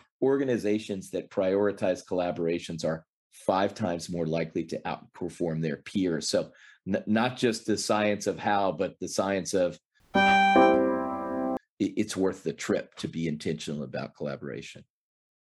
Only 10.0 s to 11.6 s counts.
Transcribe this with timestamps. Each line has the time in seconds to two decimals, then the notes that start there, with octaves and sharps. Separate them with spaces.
10.15 G3 G5
10.56 C4 E4 G4